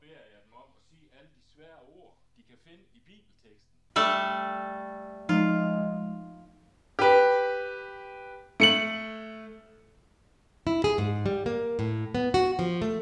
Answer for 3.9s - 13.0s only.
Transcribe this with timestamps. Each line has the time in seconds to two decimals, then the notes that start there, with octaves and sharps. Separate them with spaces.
3.96 G3 A3 A4
5.29 F3 G#3 D#4 F4
6.99 G4 B4
8.60 A3 C#7 F#7
10.67 E4
10.84 G#4
10.98 G#2
11.26 G3
11.46 A#3
11.79 A2
12.15 B3
12.34 F#4
12.59 F3
12.82 A3